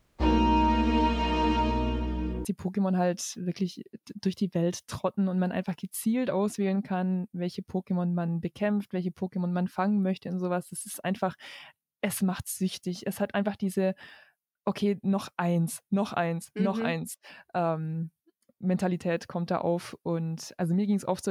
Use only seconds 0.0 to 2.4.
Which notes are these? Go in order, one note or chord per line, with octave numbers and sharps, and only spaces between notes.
B1 A3 A#3 D#4